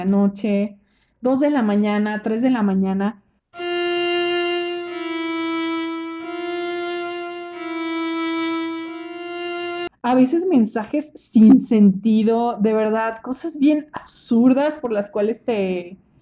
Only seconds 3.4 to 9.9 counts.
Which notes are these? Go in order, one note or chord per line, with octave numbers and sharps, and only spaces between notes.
F4
E4
F4
E4
F4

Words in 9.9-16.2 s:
a veces mensajes sin sentido, de verdad, cosas bien absurdas por las cuales te,